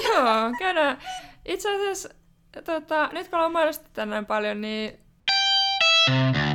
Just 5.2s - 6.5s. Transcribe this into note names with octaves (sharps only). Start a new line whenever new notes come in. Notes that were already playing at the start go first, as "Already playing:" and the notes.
G5
E5
C3
D2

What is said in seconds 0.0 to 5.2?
Joo, käydään. Itse asiassa, tota, nyt kun ollaan mainostettu tänään paljon, niin